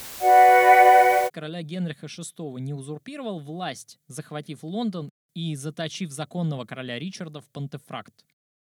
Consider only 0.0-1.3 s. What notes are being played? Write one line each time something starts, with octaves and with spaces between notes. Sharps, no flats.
F#4 B4 D5 F#5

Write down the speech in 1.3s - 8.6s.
короля Генриха VI, не узурпировал власть, захватив Лондон и заточив законного короля Ричарда в пантефракт?